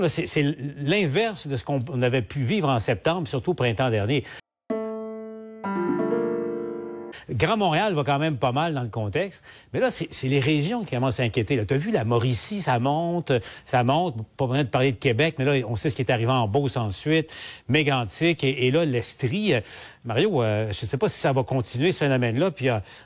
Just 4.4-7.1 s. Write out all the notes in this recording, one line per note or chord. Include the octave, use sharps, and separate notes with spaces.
A3
G3
F3
D3
A3
A#3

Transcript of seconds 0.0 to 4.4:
C'est, l'inverse de ce qu'on on avait pu vivre en septembre, surtout au printemps dernier.